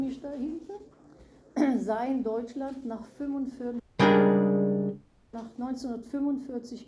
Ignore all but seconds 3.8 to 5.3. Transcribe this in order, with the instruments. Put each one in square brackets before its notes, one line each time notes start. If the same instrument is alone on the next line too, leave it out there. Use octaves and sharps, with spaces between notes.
[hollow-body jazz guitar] C#3 G3 G#3 D4 G#4 A#4